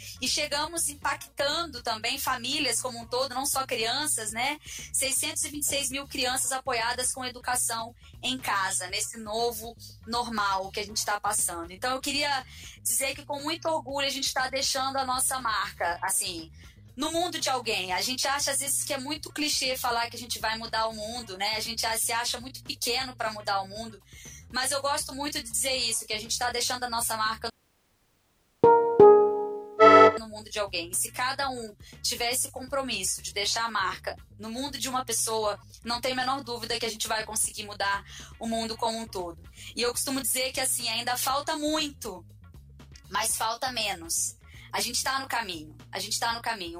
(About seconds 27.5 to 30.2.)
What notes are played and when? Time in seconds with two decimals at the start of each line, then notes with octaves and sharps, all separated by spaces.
28.64 A#4
29.00 G#4
29.80 G2 A4 E5